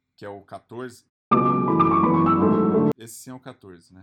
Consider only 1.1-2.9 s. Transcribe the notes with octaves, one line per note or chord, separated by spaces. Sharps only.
C#2 B2 F#3 B3 D6
F#2 E3 A3 B5
D6
C#6
G#1 F#2 E3 B3 B5
C#6
E6
A1 G#2 F#3 A3
D3 A3